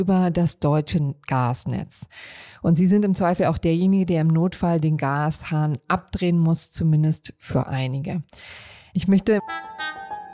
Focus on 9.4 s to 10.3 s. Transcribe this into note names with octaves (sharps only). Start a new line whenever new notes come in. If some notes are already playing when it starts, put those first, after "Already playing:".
Already playing: A5
E4 G5
A5
D#4 G#5
G5
G#5